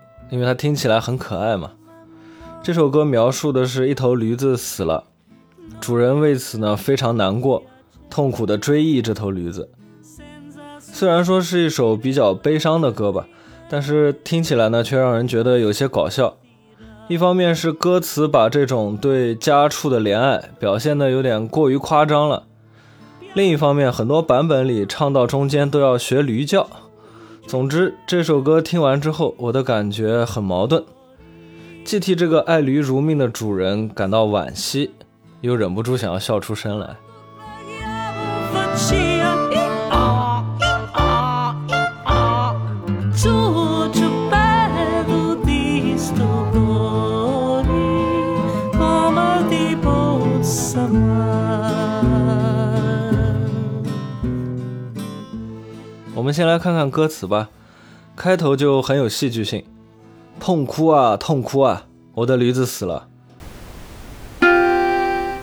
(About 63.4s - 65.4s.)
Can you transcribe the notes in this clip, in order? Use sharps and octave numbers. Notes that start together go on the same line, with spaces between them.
C4 F4 G4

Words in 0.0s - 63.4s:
因为它听起来很可爱嘛。这首歌描述的是一头驴子死了，主人为此呢非常难过，痛苦地追忆这头驴子。虽然说是一首比较悲伤的歌吧。但是听起来呢，却让人觉得有些搞笑。一方面是歌词把这种对家畜的怜爱表现的有点过于夸张了，另一方面很多版本里唱到中间都要学驴叫。总之，这首歌听完之后，我的感觉很矛盾，既替这个爱驴如命的主人感到惋惜，又忍不住想要笑出声来。我们先来看看歌词吧，开头就很有戏剧性，痛哭啊，痛哭啊，我的驴子死了。